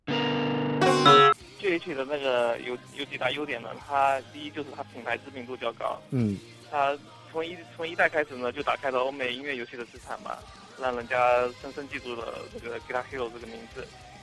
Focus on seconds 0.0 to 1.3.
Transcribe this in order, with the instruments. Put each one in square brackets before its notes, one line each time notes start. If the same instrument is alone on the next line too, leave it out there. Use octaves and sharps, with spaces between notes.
[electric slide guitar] D3 B3 A#4
[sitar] C4 F#4
[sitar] C#3 [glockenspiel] E6